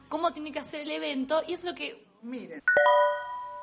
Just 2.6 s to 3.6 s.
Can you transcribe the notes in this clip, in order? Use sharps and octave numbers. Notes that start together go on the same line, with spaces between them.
F#6
D5
B5